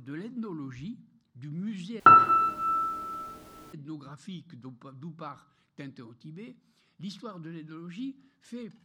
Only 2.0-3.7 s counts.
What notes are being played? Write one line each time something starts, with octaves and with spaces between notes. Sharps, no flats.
E6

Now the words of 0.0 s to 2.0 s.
de l'ethnologie, du musée